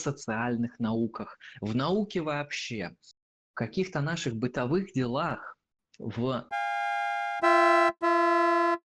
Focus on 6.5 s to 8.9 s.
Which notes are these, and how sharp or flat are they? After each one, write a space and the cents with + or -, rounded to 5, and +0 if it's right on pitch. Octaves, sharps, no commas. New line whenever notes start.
F5 +0 G#5 -45
F4 -25 E5 +10 G5 +0
F4 -35 E5 +0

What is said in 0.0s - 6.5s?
социальных науках, в науке вообще, в каких-то наших бытовых делах, в